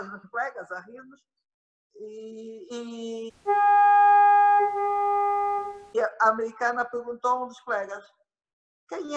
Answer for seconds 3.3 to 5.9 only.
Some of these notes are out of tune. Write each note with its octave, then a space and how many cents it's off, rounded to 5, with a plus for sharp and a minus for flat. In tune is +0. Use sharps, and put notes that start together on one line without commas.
G#4 -25
G#4 -40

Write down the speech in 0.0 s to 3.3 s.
os meus colegas, a rirmos, e,